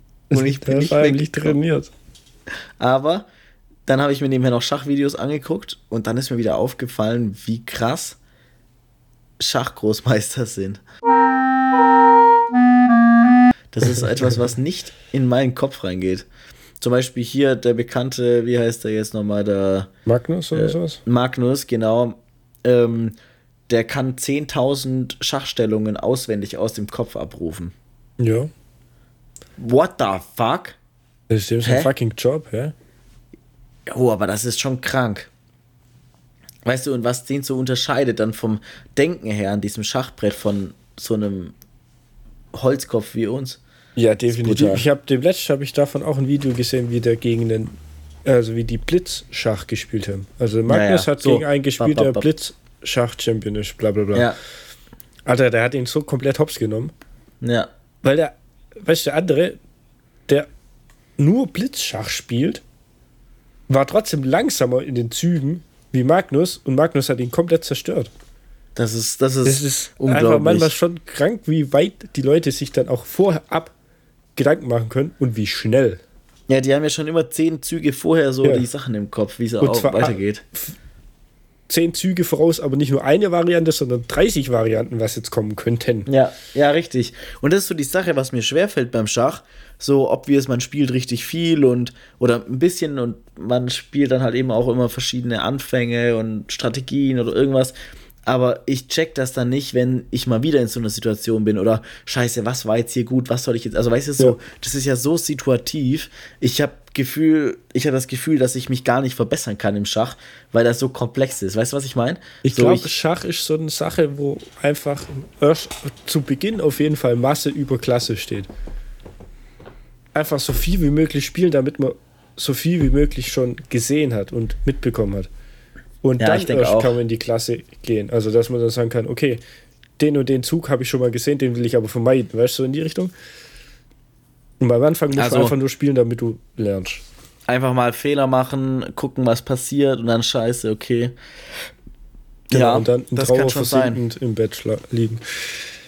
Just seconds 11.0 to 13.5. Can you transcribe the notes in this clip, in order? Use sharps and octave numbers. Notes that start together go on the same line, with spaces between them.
C4 A#4
B4
A#4
B3
A#3
B3